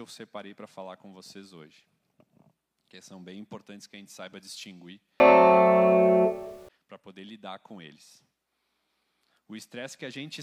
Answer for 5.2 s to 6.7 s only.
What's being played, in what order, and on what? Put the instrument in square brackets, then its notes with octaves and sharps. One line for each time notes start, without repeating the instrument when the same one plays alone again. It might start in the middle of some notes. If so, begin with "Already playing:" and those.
Already playing: [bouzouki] F#3 A3 C4 D5